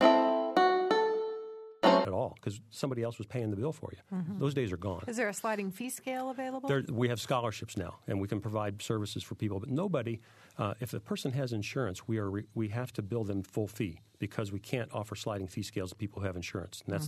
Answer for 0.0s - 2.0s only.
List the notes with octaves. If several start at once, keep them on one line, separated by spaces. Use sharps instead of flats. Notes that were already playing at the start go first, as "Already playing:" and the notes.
C4 E4 A4 E5
F#4
A4
F#3 A3 C4 C#4 C5